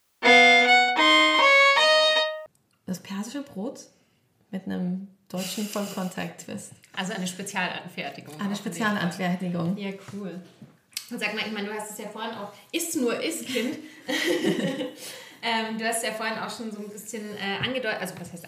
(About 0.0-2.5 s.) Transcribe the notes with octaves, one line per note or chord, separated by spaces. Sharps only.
B3 F5
F#5
D#4 C6
C#5
D#5 A#5